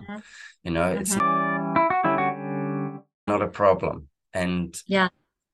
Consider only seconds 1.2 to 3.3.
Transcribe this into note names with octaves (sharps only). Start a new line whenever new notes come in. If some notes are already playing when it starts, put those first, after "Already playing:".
Already playing: E3 G3 C#4 D5
E4
F#4
D3 G3 C#4 E4
F#4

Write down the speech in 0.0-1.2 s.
Mhm. You know, it's Mhm.